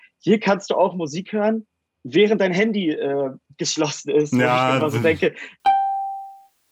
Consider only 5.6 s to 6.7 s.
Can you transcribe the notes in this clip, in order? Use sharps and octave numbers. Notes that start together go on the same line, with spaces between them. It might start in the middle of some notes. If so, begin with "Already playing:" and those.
G5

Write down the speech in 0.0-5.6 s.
Hier kannst du auch Musik hören, während dein Handy äh, geschlossen ist. Ja, ich immer so denke,